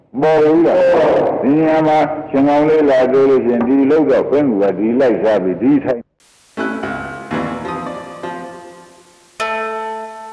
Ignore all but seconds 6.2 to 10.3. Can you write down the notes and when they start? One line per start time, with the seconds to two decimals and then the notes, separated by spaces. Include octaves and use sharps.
6.57 A3 C#4 E4 F#6
6.83 C#2
7.31 D#2 A#2 E3
7.65 F3 D#6
7.86 D5
8.23 F3
9.40 A3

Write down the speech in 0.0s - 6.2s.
ပေါ်ဘူးလားဒီနေရာမှာရှင်ကောင်းလေးလာတွေ့လို့ရှင်ဒီလောက်တော့ခွင့်ကူကဒီလိုက်စားပြီးဒီထိုင်